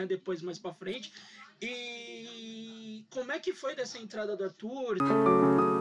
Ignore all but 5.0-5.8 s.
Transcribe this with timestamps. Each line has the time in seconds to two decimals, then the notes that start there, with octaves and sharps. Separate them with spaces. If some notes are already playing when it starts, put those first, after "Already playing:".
Already playing: C#3 D#6
5.10 A3
5.26 F#3 D6
5.42 C#3
5.58 C#3 D#6